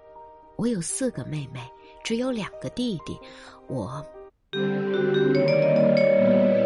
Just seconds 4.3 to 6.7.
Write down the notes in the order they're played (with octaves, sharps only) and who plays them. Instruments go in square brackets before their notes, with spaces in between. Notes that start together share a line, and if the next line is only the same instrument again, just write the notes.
[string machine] D3 G3 C4 [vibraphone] G4
[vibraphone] F#4
G4
[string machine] D#3 G3 A#3 [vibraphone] C#5
[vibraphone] D5
D#5
D5
C#5
[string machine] A#2 G3 B3 E4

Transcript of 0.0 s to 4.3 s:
我有四个妹妹，只有两个弟弟，我